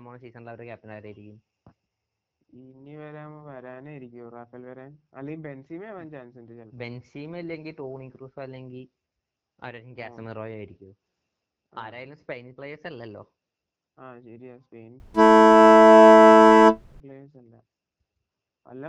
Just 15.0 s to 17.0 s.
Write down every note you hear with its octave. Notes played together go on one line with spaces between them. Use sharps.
A3 E4